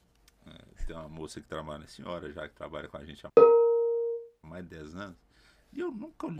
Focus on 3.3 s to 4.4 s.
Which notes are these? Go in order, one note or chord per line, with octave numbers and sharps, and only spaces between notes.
A#4